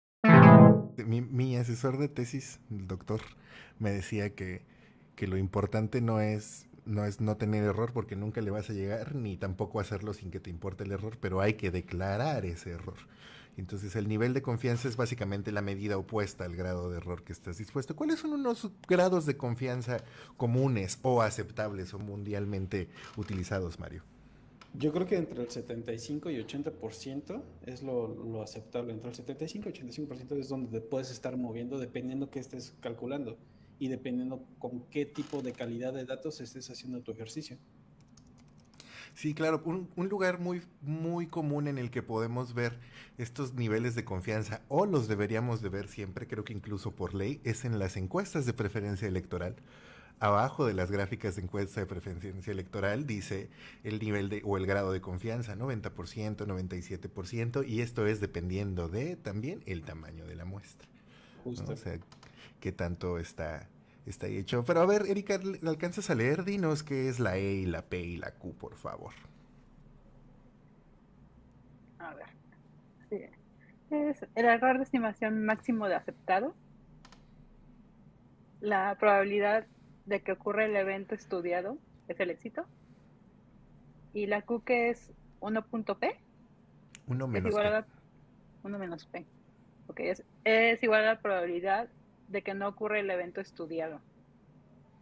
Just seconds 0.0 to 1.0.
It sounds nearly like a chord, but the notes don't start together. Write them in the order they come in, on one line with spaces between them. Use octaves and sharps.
A3 E3 C3 A2 G#3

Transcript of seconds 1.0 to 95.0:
Mi, asesor de tesis, el doctor, me decía que, que lo importante no es no es no tener error porque nunca le vas a llegar, ni tampoco hacerlo sin que te importe el error, pero hay que declarar ese error. Entonces el nivel de confianza es básicamente la medida opuesta al grado de error que estás dispuesto. ¿Cuáles son unos grados de confianza comunes o aceptables o mundialmente utilizados, Mario? Yo creo que entre el 75 y 80% es lo, lo, aceptable. Entre el 75 y 85% es donde te puedes estar moviendo dependiendo qué estés calculando y dependiendo con qué tipo de calidad de datos estés haciendo tu ejercicio. Sí, claro, un, lugar muy, muy común en el que podemos ver estos niveles de confianza, o los deberíamos de ver siempre, creo que incluso por ley, es en las encuestas de preferencia electoral. Abajo de las gráficas de encuesta de preferencia electoral dice el nivel de, o el grado de confianza, 90%, 97%, y esto es dependiendo de también el tamaño de la muestra. Justo. O sea, qué tanto está está hecho. Pero a ver, Erika, ¿alcanzas a leer? Dinos qué es la E y la P y la Q, por favor. A ver. Sí. Es el error de estimación máximo de aceptado. La probabilidad de que ocurra el evento estudiado es el éxito. Y la Q que es 1.p. 1 menos P. 1 menos P. Ok, es, es igual a la probabilidad de que no ocurre el evento estudiado.